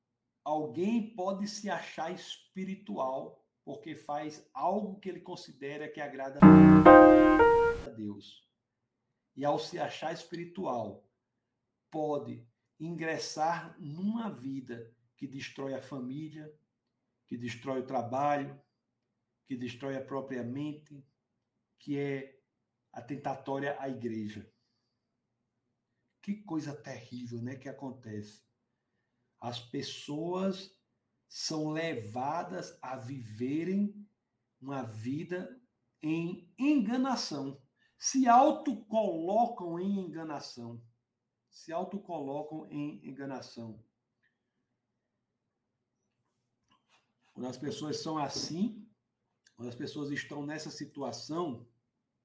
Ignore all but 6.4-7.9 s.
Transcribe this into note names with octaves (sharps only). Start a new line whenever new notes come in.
F#2 D#3
D#4 F4 C5 G5
A#4